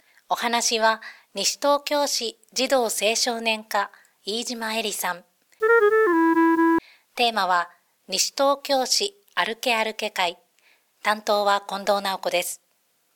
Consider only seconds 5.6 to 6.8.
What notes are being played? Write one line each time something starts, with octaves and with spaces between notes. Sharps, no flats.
A4
A#4
G#4
A4
F4
E4
E4
E4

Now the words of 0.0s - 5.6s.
お話は西東京市児童青少年課飯島恵里さん。